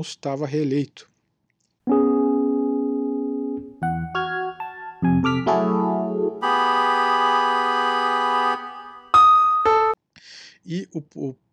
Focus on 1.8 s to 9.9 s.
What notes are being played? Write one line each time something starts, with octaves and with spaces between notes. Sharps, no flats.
B3 C#4 G#4
E2 F#5
F#4 F6 G#6
A5
F2 C3 G#5
C3 A4 D6 F6 B6
F#3 A3 E4 F#4 G#4 A4
B3 G4 G#4 B5
D#6
A4